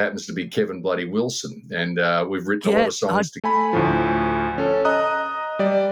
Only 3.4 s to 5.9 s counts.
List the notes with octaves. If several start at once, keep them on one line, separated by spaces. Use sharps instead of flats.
A3 G#5 B5
D2 A2 F3
C#4 A4
D#5 A#5 D#6 F#6
G3 D5